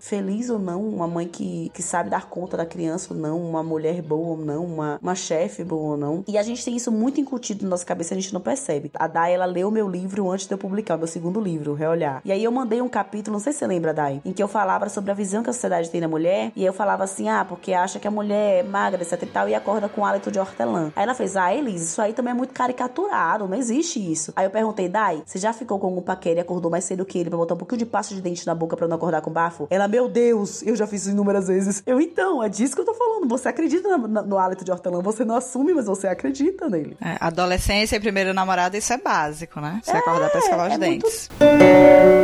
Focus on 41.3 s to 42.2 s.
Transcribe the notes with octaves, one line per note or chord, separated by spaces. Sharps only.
D4
F#3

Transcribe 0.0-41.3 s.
feliz ou não, uma mãe que, que sabe dar conta da criança ou não, uma mulher boa ou não, uma, uma chefe boa ou não. E a gente tem isso muito incutido na nossa cabeça, a gente não percebe. A Dai, ela leu meu livro antes de eu publicar, o meu segundo livro, Reolhar. E aí eu mandei um capítulo, não sei se você lembra, Dai, em que eu falava sobre a visão que a sociedade tem da mulher, e eu falava assim, ah, porque acha que a mulher é magra, etc e tal, e acorda com hálito de hortelã. Aí ela fez, ah, Elise, isso aí também é muito caricaturado, não existe isso. Aí eu perguntei, Dai, você já ficou com algum paquera e acordou mais cedo que ele pra botar um pouquinho de pasta de dente na boca pra não acordar com bafo? Ela, meu Deus, eu já fiz isso inúmeras vezes. Eu, então, é disso que eu tô falando. Você acredita no, no hálito de hortelã, você não assume, mas você acredita nele. É, adolescência e primeiro namorado, isso é básico, né? Você é, acordar pra escovar os é dentes.